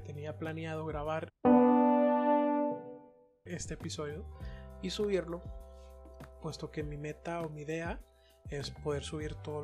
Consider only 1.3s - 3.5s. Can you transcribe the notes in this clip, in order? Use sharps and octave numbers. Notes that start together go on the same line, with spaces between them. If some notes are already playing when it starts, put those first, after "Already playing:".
B3 D4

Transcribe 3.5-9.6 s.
este episodio y subirlo, puesto que mi meta o mi idea es poder subir todos